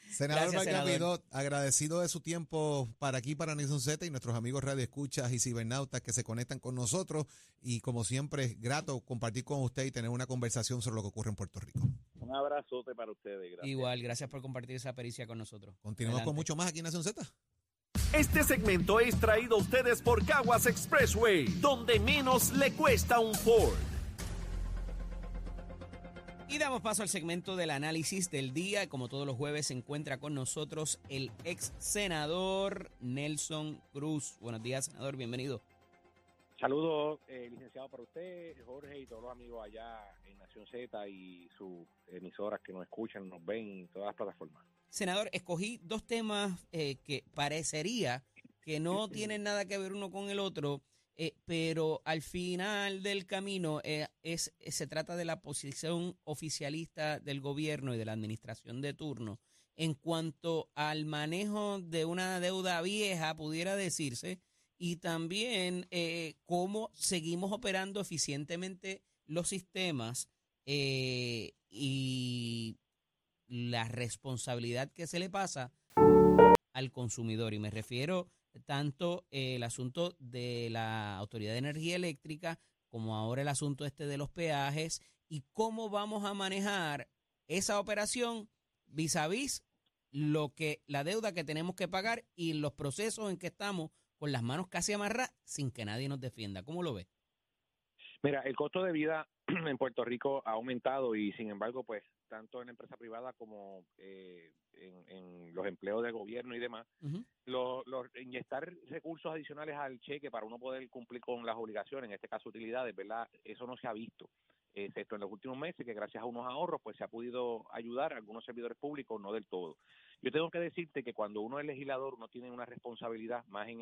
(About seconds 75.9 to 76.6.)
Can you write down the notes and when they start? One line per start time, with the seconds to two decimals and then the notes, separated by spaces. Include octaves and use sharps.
75.97 D2 D3 F#3 A4
76.39 A#4